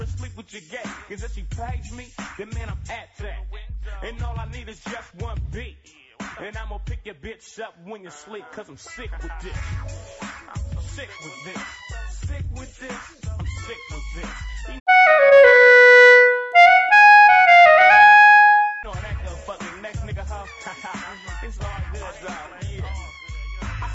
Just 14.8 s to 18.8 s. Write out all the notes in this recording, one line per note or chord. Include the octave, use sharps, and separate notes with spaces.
F#5
D#5
C#5
C#5
B4
F5
F#5
G#5
F#5
F5
D#5
F#5
G#5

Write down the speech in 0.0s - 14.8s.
to sleep with your gay. Cause if she pays me, then man I'm at that. And all I need is just one beat. And I'ma pick your bitch up when you sleep, cause I'm sick with this. Sick with this. Sick with this. I'm sick with this. You